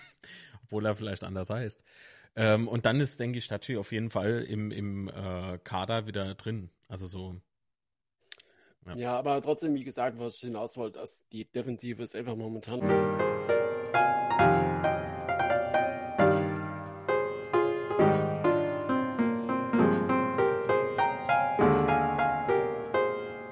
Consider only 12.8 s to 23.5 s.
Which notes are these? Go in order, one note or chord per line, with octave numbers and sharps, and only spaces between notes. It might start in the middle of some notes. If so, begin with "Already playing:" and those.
Already playing: G2 D#3 G3 A#3 D4
G4 A#4
G#4 C5
A#4 D5
F5 G#5
A#5
F2 C3 D#3 F5 G#5
D#5 G5
F5
G5
D5 F5
D#5 G5
G2 D#3 G3 D5 F5
G#4 C5
F4 G#4
G#4
G#2 D#3 G3 D#4 G4
D4 F4
C4
A#3
C4
A#3
G2 F3 G#3 C4
C4
G4 A#4
G#4 C5
G5 A#5
F5 G#5
D#2 D3 G#3
F5 G#5
F5 G#5
G4 A#4
G#4 C5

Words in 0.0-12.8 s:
obwohl er vielleicht anders heißt. Ähm, und dann ist, denke ich, Tachi auf jeden Fall im, im äh, Kader wieder drin. Also so, Ja. Ja, aber trotzdem, wie gesagt, was ich hinaus wollte, dass die Defensive ist einfach momentan